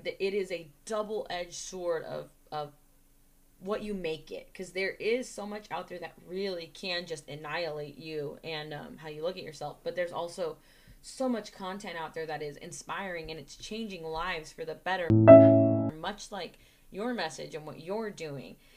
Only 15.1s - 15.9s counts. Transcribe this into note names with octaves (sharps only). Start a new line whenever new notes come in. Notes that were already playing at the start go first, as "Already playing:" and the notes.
Already playing: A2
C#4 E5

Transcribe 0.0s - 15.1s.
It is a double edged sword of, of what you make it. Because there is so much out there that really can just annihilate you and um, how you look at yourself. But there's also so much content out there that is inspiring and it's changing lives for the better,